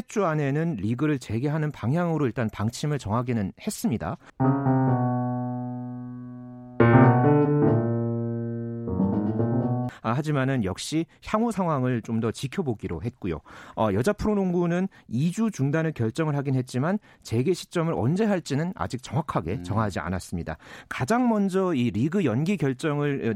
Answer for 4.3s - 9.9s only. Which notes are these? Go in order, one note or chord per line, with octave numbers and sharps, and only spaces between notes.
C3
C#3
C3
B2
A#2
C3
B2
D3
D3
A2
A#2
F#2
G2
G#2
A2
A#2
C3
B2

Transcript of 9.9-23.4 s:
아, 하지만은 역시 향후 상황을 좀더 지켜보기로 했고요. 어, 여자 프로농구는 2주 중단을 결정을 하긴 했지만 재개 시점을 언제 할지는 아직 정확하게 음. 정하지 않았습니다. 가장 먼저 이 리그 연기 결정을